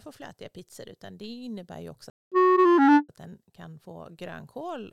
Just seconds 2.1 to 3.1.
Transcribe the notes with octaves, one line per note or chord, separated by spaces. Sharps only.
F#4
F#4
F4
C#4
D4